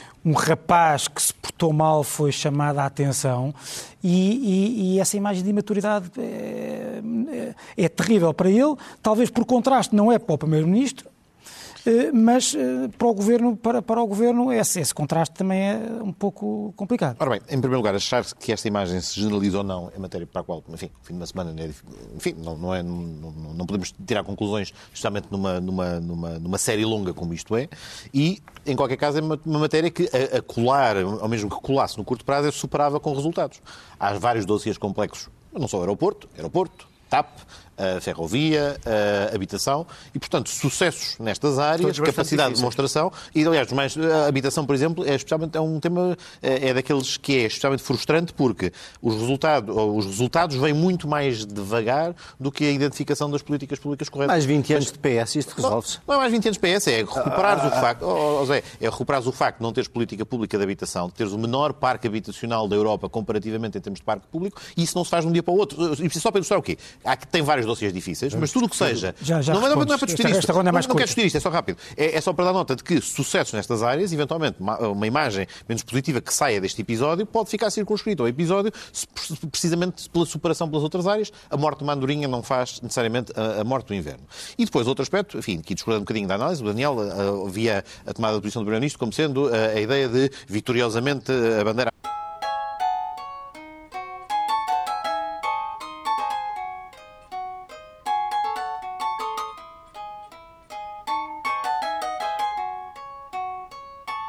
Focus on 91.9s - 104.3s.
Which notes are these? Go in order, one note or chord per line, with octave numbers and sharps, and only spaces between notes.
G#4 E5
C#5 E5 G#5
G#4 F#5 A5
C#5
D#4
F#4 C5
D#4 G#5 C6
A5 C#6
F#4 C5 F#5 A5
E5 G#5
D#4 E5 G#5
G#4 C5 D#5 A5 C#6
D#4 C6 D#6
A5 C#6
G#4 C5 D#5
G#5 C6
F#4
C5 D#5
F#4
C5 D#5
F#4 G#5 C6
G#5 C6
A4 C#5
F#5 A5
F#4
A5 C#6
A4 C#5 C6 D#6
C6 D#6
E4
G#4 D#5
E4
G#4 D#5
D#4 A5 C#6
G#4 C5 D#5 A5 C#6
F#5 A5
D#4 E5 G#5
D#5 F#5
G#4 C5 D#5 E5 G#5
G#5 C6
F#4
C#5
F#4
C#5
G#4 A5 C#6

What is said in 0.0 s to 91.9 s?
um, rapaz que se portou mal foi chamado a atenção e, e, e essa imagem de imaturidade é, é, é terrível para ele, talvez por contraste não é para o Primeiro-Ministro, eh, mas eh, para o governo, para, para o governo esse, esse contraste também é um pouco complicado. Ora bem, em primeiro lugar, achar que esta imagem se generaliza ou não é matéria para a qual, enfim, fim de uma semana, é enfim, não, não, é, não, não podemos tirar conclusões, justamente numa, numa, numa, numa série longa como isto é, e, em qualquer caso, é uma, uma matéria que a, a colar, ou mesmo que colasse no curto prazo, é superável com resultados. Há vários dossiês complexos, não só aeroporto, aeroporto, TAP, a ferrovia, a habitação e, portanto, sucessos nestas áreas, capacidade de demonstração e, aliás, mais, a habitação, por exemplo, é, especialmente, é um tema, é, é daqueles que é especialmente frustrante porque os, resultado, os resultados vêm muito mais devagar do que a identificação das políticas públicas corretas. Mais 20 anos de PS, isto resolve-se. Não, não, é mais 20 anos de PS, é recuperares ah, o facto, oh, oh, Zé, é recuperares o facto de não teres política pública de habitação, de teres o menor parque habitacional da Europa comparativamente em termos de parque público, e isso não se faz de um dia para o outro. E só para ilustrar o quê? Há que tem vários dossiês difíceis, mas tudo o que seja. Já, já não, não, não é para discutir isto. Esta ronda é mais não, não quero discutir isto, é só rápido. É, é, só para dar nota de que sucessos nestas áreas, eventualmente, uma, uma, imagem menos positiva que saia deste episódio pode ficar circunscrito ao episódio precisamente pela superação pelas outras áreas. A morte de Mandurinha não faz necessariamente a, a morte do inverno. E depois, outro aspecto, enfim, aqui discordando um bocadinho da análise, o Daniel uh, via a tomada de posição do Primeiro-Ministro como sendo uh, a ideia de vitoriosamente a bandeira